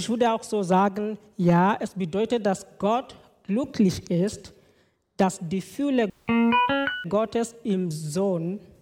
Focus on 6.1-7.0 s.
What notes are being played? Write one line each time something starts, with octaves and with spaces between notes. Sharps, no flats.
A#3
B4
C#4
F#6